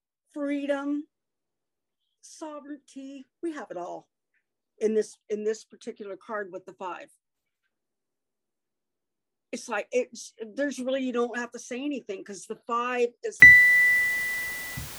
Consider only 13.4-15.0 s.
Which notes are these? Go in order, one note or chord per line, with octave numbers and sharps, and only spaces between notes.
B6